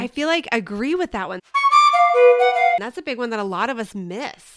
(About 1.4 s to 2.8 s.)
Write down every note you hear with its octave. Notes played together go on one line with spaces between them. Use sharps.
C#6
D6
F5
B4
F#5
F5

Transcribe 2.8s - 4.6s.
That's a big one that a lot of us miss.